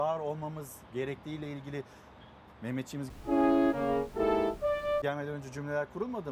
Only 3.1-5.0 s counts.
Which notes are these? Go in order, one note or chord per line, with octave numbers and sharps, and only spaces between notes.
C#4 E4 G#4
C#3 A#3
G#3 A#3 D#4 E4 G4 A4
D5